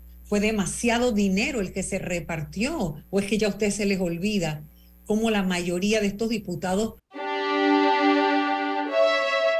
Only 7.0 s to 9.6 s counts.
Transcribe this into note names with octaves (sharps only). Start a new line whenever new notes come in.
D4 G4
C#5 E5